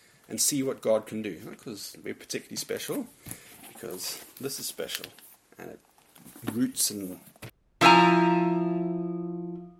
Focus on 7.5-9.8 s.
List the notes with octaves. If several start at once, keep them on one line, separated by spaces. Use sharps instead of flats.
F3 E4 B4 G#5 A#5